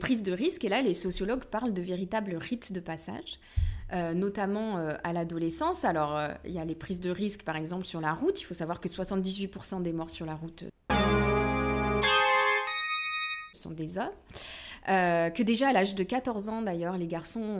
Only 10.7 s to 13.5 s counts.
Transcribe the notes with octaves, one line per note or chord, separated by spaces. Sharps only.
C2 G#3 D6
G#4 C5 A5 C6 C#6
D#6 A#6 C#7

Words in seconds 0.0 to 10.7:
prises de risques, et là les sociologues parlent de véritables rites de passage. Notamment à l'adolescence. Alors, il y a les prises de risques, par exemple, sur la route. Il faut savoir que 78% des morts sur la route